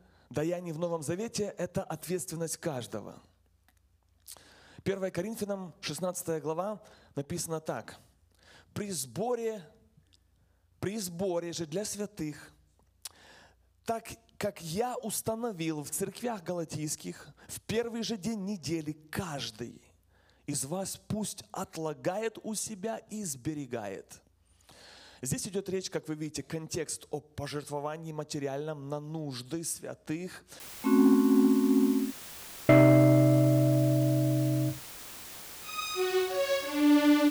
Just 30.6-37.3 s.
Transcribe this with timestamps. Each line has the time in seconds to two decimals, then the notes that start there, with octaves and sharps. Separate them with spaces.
30.84 A3 C4 C#4 F#4
32.69 C3 D#4 D5 E5 C7
35.61 D#6
35.93 F#4
36.28 C#5
36.61 D4